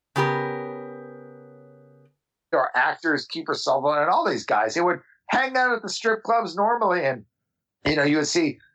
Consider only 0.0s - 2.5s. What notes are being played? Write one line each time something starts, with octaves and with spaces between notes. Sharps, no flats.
C#3 B3 G4 A#4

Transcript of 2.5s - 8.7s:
or actors, Kiefer Sutherland, and all these guys, they would hang out at the strip clubs normally, and you know you would see